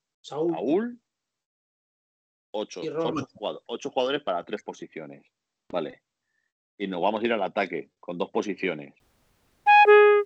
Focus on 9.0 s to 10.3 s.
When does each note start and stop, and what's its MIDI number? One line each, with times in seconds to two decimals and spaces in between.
9.66 9.86 80
9.86 10.20 68